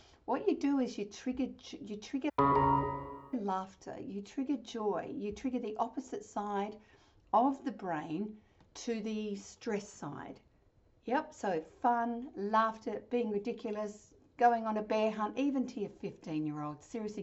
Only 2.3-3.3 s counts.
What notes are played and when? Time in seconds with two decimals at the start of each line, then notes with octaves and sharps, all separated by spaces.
2.38 C#3 B5
2.48 C#6
2.55 C#3 A#5
2.64 B5